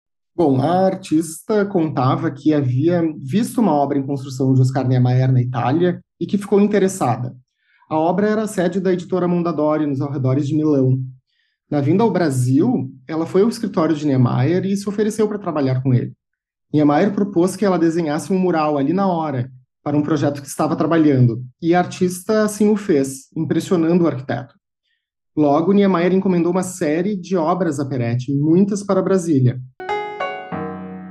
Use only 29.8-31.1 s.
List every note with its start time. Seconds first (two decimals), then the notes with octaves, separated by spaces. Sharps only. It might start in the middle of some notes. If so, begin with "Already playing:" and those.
Already playing: F#4
29.89 G#4
30.20 C#5 F#5
30.52 F#2 D#3